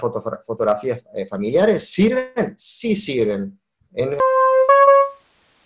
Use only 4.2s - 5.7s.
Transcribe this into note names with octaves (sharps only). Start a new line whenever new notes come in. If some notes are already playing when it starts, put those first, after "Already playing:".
Already playing: C5
C#5
C#5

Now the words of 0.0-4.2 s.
fotografías eh, familiares, ¿sirven? Sí sirven. En